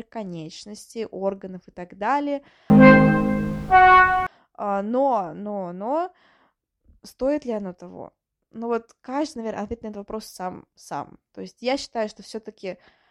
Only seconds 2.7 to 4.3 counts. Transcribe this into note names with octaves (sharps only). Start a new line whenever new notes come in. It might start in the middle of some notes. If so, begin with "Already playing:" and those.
Already playing: D#3 G#3 C4
C5
F#4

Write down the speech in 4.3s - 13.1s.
А, но, но, но, стоит ли оно того? Ну вот каждый, наверное, ответит на этот вопрос сам, сам. То есть я считаю, что все-таки,